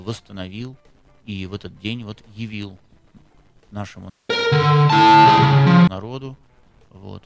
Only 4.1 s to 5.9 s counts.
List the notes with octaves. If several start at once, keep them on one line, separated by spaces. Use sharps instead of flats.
A#4
D3
E4 A5
C#2 G#4
C#3
F3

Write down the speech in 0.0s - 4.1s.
восстановил, и в этот день вот явил нашему